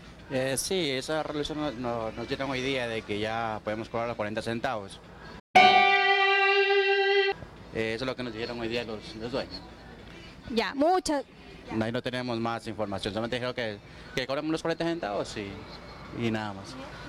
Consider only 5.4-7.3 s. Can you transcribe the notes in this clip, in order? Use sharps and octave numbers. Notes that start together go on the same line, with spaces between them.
G4 F#5